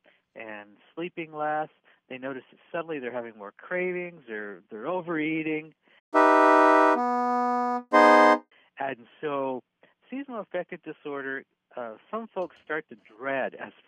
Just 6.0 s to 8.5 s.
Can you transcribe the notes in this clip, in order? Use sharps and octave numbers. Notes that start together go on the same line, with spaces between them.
D#4 G4 B4 E5
B3
B3 D#4 G#4 C5 D#5 C6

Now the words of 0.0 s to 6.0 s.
and sleeping less. They notice that suddenly they're having more cravings, they're they're overeating,